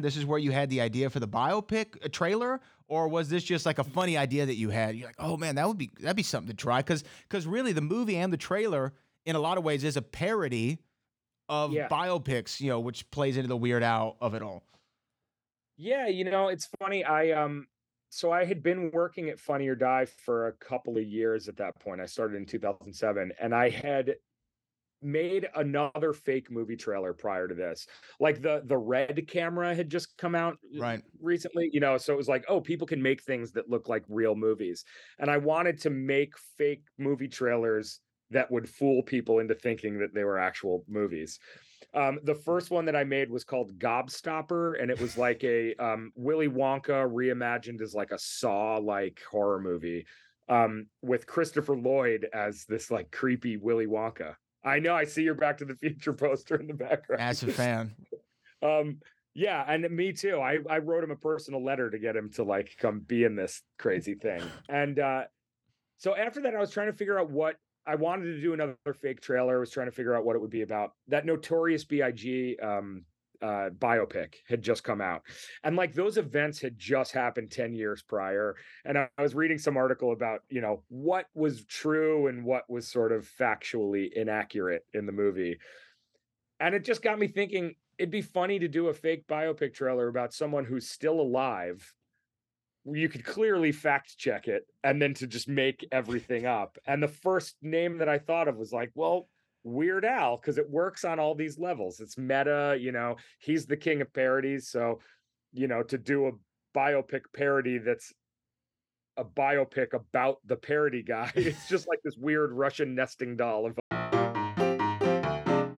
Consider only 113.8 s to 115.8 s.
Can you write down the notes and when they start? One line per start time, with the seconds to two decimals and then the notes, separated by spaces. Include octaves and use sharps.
113.91 A#1
114.12 A#2 G3 A#3 F4
114.35 G#2
114.57 F3 C4 G4
114.79 G#2
115.01 F3 C4 G4
115.23 D2
115.46 C3 F3 G#3 D4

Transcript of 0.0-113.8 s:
This is where you had the idea for the biopic uh, trailer, or was this just like a funny idea that you had? You're like, "Oh man, that would be that'd be something to try," because because really the movie and the trailer in a lot of ways is a parody of yeah. biopics, you know, which plays into the Weird Al of it all. Yeah, you know, it's funny. I um so I had been working at Funny or Die for a couple of years at that point. I started in 2007 and I had made another fake movie trailer prior to this. Like the the red camera had just come out Right. recently, you know, so it was like, oh, people can make things that look like real movies. And I wanted to make fake movie trailers that would fool people into thinking that they were actual movies. Um, the first one that I made was called Gobstopper, and it was like a um, Willy Wonka reimagined as like a Saw like horror movie um, with Christopher Lloyd as this like creepy Willy Wonka. I know I see your Back to the Future poster in the background. As a fan. Um, yeah, and me too. I I wrote him a personal letter to get him to like come be in this crazy thing. And uh, so after that, I was trying to figure out what I wanted to do another fake trailer. I was trying to figure out what it would be about. That Notorious B.I.G. Um, uh, biopic had just come out, and like those events had just happened ten years prior. And I, I was reading some article about you know what was true and what was sort of factually inaccurate in the movie, and it just got me thinking. It'd be funny to do a fake biopic trailer about someone who's still alive you could clearly fact check it and then to just make everything up. And the first name that I thought of was like, well, Weird Al, because it works on all these levels. It's meta, you know, he's the king of parodies. So, you know, to do a biopic parody that's a biopic about the parody guy, it's just like this weird Russian nesting doll of